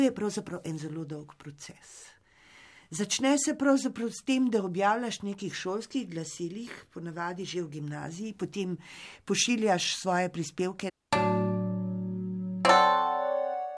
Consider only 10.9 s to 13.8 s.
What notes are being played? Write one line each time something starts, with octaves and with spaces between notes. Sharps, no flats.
A2 F#3 D4
C4 A4 C#5 D5 F#5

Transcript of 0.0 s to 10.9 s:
je pravzaprav en zelo dolg proces. Začne se pravzaprav s tem, da objavljaš nekih šolskih glasilih, ponavadi že v gimnaziji, potem pošiljaš svoje prispevke